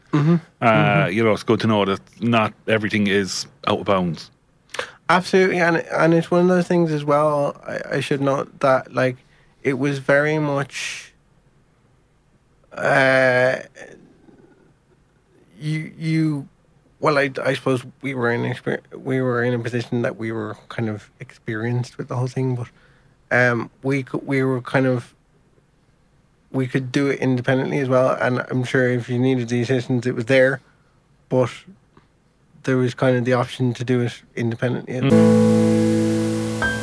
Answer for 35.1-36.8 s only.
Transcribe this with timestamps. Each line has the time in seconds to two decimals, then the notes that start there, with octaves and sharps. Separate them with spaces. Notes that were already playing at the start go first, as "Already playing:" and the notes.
Already playing: A2 E3
36.62 G6